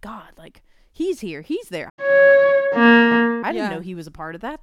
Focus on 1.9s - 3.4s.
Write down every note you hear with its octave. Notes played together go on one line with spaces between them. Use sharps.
C#5
A#3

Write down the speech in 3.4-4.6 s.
I didn't know he was a part of that.